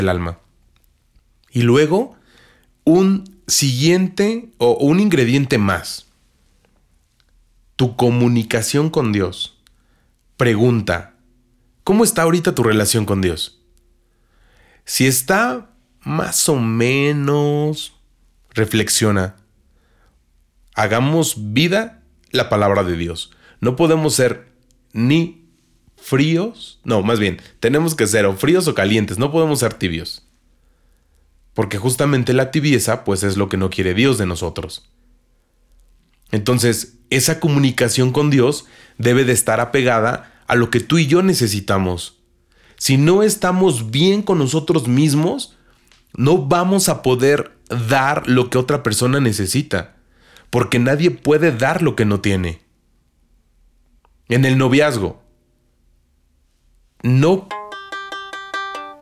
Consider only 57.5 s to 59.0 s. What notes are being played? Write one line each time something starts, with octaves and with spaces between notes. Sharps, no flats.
G#3
G4
G4
G4
G4
G4
D4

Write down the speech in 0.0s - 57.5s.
el alma. Y luego, un siguiente o un ingrediente más. Tu comunicación con Dios. Pregunta, ¿cómo está ahorita tu relación con Dios? Si está más o menos, reflexiona. Hagamos vida la palabra de Dios. No podemos ser ni fríos, no, más bien, tenemos que ser o fríos o calientes, no podemos ser tibios. Porque justamente la tibieza, pues es lo que no quiere Dios de nosotros. Entonces, esa comunicación con Dios debe de estar apegada a lo que tú y yo necesitamos. Si no estamos bien con nosotros mismos, no vamos a poder dar lo que otra persona necesita, porque nadie puede dar lo que no tiene. En el noviazgo, no